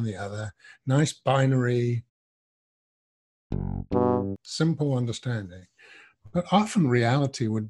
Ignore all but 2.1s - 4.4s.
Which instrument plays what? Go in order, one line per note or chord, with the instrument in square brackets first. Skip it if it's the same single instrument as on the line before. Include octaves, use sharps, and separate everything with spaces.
[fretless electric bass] F#1
[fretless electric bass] G2 [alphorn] B2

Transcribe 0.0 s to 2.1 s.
the other. Nice binary